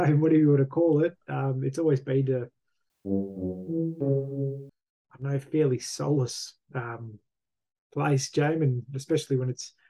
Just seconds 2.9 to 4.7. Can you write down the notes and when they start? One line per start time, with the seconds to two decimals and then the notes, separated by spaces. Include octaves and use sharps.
3.05 G2
3.37 F#2
3.68 E3
4.01 C#3
4.31 C#3